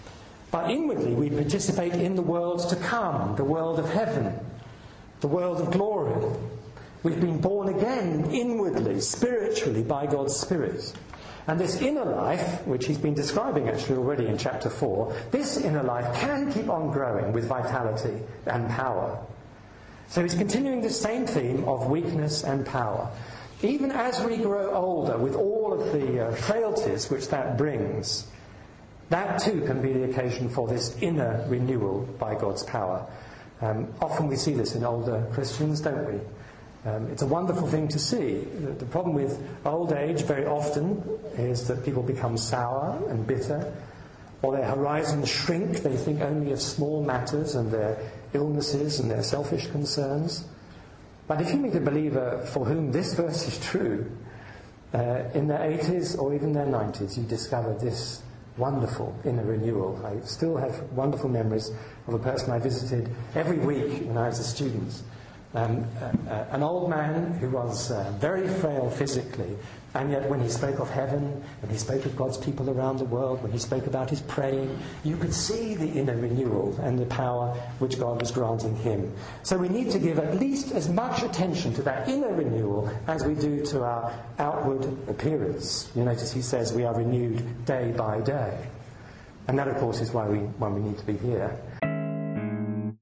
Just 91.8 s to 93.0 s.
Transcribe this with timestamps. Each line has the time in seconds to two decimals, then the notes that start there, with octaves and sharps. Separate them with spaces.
91.83 D#3 G#3 C#4 E5
92.36 A2 G#3 D#4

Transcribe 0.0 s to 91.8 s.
But inwardly, we participate in the world to come, the world of heaven, the world of glory. We've been born again inwardly, spiritually, by God's Spirit. And this inner life, which he's been describing actually already in chapter 4, this inner life can keep on growing with vitality and power. So he's continuing the same theme of weakness and power. Even as we grow older, with all of the uh, frailties which that brings, that too can be the occasion for this inner renewal by God's power. Um, often we see this in older Christians, don't we? Um, it's a wonderful thing to see. The problem with old age very often is that people become sour and bitter, or their horizons shrink. They think only of small matters and their illnesses and their selfish concerns. But if you meet a believer for whom this verse is true, uh, in their 80s or even their 90s, you discover this wonderful inner renewal. I still have wonderful memories of a person I visited every week when I was a student um, uh, uh, an old man who was uh, very frail physically, and yet when he spoke of heaven, when he spoke of God's people around the world, when he spoke about his praying, you could see the inner renewal and the power which God was granting him. So we need to give at least as much attention to that inner renewal as we do to our outward appearance. You notice he says we are renewed day by day. And that, of course, is why we, why we need to be here